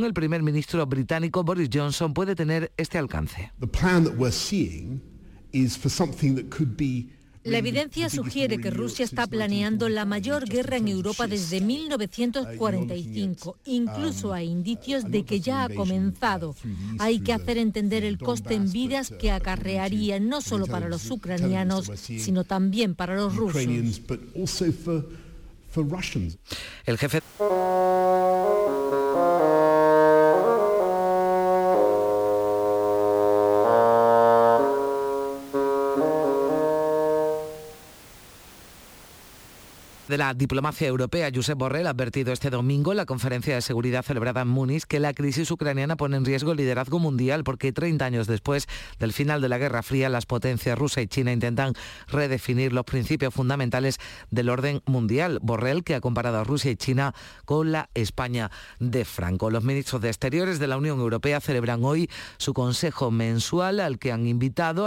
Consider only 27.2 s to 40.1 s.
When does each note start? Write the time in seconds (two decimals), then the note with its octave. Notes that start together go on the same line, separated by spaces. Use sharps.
27.40 G#3
27.50 F#3
28.45 G#3
28.68 C#3
28.91 C#3
29.15 F3
29.39 D#3
30.34 F#3
30.45 A#3
30.57 G#3
30.80 F#3
31.75 G#2
33.65 A#2
34.59 C#3
35.54 C#3
35.96 C#3
36.00 D#3
36.24 C#3
36.49 D#3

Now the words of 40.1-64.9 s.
de la diplomacia europea, Josep Borrell, ha advertido este domingo en la conferencia de seguridad celebrada en Múnich que la crisis ucraniana pone en riesgo el liderazgo mundial porque 30 años después del final de la Guerra Fría, las potencias rusa y China intentan redefinir los principios fundamentales del orden mundial. Borrell, que ha comparado a Rusia y China con la España de Franco. Los ministros de Exteriores de la Unión Europea celebran hoy su consejo mensual al que han invitado